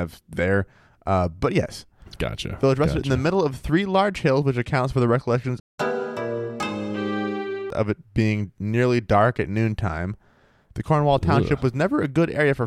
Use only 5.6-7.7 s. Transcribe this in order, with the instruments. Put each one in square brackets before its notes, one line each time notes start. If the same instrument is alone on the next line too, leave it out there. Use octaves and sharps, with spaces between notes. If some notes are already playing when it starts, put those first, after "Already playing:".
[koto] G#3 B3 E4 [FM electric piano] A#3 G4 F6
[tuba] A#2 [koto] E4 [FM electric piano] D5
[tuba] G#2 [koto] G#4 C5
[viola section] G4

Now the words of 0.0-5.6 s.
of there. Uh, but yes, Gotcha. village rested in the middle of three large hills, which accounts for the recollections